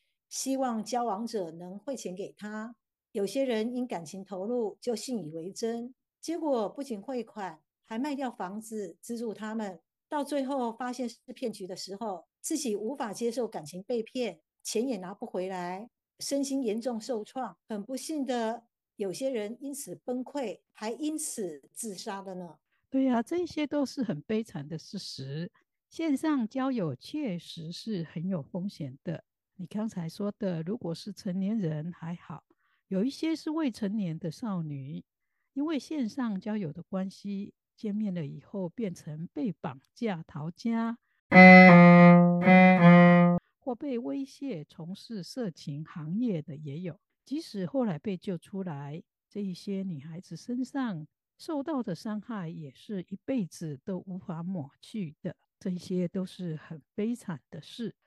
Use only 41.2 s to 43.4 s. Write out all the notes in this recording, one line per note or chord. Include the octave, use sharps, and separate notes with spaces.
F#3
F3
F#3
F3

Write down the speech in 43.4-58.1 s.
或被威胁从事色情行业的也有，即使后来被救出来，这一些女孩子身上受到的伤害也是一辈子都无法抹去的，这些都是很悲惨的事。